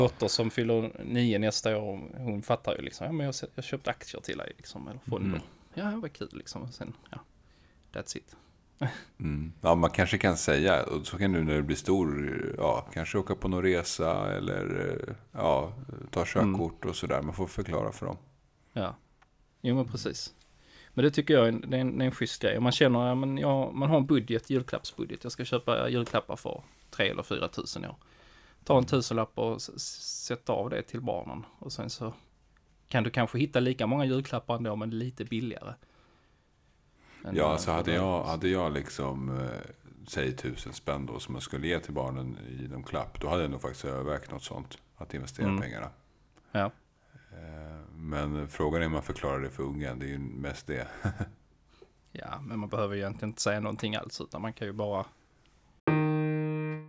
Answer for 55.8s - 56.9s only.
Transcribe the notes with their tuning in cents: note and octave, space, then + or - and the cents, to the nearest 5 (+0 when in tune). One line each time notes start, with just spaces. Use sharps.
D#3 -15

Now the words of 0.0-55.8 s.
dotter som fyller nio nästa år, hon fattar ju liksom, ja men jag, jag har köpt aktier till dig liksom, eller fonder. Mm. Ja, vad kul liksom. Och sen, ja, that's it. Mm. Ja, man kanske kan säga, och så kan du när du blir stor, ja, kanske åka på någon resa eller ja, ta körkort och sådär. Man får förklara för dem. Ja, jo men precis. Men det tycker jag är en, det är en, schysst grej. Man känner, ja, men jag, man har en budget, julklappsbudget. Jag ska köpa julklappar för tre eller fyra tusen år. Ta en tusenlapp och sätta av det till barnen. Och sen så kan du kanske hitta lika många julklappar ändå, men lite billigare. Ja, eh, så hade jag, hade jag liksom, eh, säg tusen spänn då som jag skulle ge till barnen i någon klapp. Då hade jag nog faktiskt övervägt något sånt. Att investera Mm. pengarna. Ja, Eh, Men frågan är om man förklarar det för ungen. Det är ju mest det. ja, men man behöver egentligen inte säga någonting alls, utan man kan ju bara